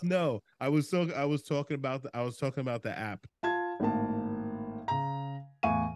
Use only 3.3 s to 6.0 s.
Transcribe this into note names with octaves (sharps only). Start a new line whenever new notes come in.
F4 A5 G#6
G#1 A2 A#3 A5
C#3 A#5
E2 A2 F5 G#5 C#6 D#7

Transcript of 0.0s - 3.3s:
No, I was so I was talking about the I was talking about the app